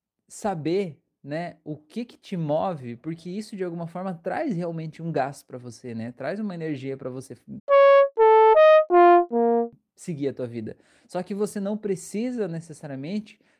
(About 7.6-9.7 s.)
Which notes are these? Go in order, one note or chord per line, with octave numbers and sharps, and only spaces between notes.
C#5
A4
D#5
F4
A#3